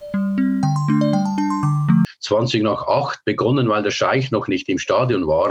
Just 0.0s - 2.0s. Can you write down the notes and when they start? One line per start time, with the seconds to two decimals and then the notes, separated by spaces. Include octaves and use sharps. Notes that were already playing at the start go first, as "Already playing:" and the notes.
Already playing: D5
0.14 G3
0.38 C4
0.63 D3 G5
0.76 C6
0.88 A3 D4
1.01 D5
1.13 G3 G5
1.25 A5
1.38 D4 A5
1.50 C6
1.63 D3 D6
1.89 F3 A3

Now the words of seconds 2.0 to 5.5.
20 nach 8 begonnen, weil der Scheich noch nicht im Stadion war.